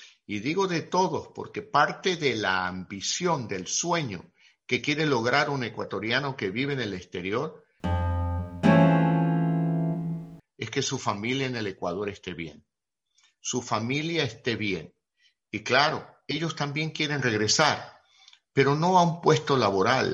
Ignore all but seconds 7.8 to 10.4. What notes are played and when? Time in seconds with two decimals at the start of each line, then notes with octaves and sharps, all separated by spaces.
7.84 F2
8.63 E3 F3 A3 C4 C#4 E4